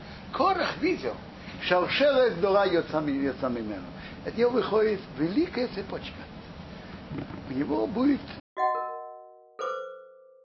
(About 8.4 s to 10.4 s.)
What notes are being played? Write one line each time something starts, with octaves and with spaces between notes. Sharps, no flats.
F#4 D#5 F#5
A#4
A4 B4 C5 D6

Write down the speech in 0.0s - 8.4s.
Корах видел, Шалшелет дула Йоцамимену. От него выходит великая цепочка. У него будут